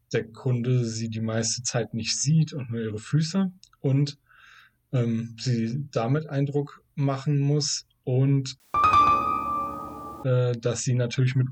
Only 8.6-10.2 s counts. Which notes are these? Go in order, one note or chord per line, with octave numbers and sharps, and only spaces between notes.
D6
D#6
D6
D6